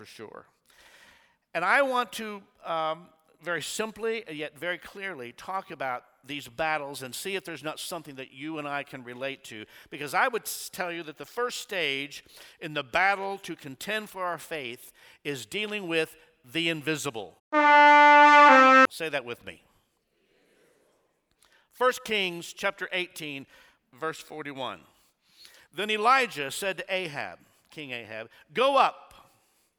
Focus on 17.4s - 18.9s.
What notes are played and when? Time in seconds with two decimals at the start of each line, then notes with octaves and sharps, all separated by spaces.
17.55 D4
18.49 C4